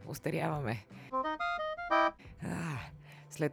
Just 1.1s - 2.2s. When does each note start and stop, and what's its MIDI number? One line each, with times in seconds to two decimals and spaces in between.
1.12 1.21 60
1.24 1.34 63
1.24 1.34 75
1.40 1.57 77
1.40 1.57 87
1.59 1.73 75
1.78 1.88 77
1.91 2.07 64
1.91 2.07 75
1.91 2.07 79
1.91 2.07 86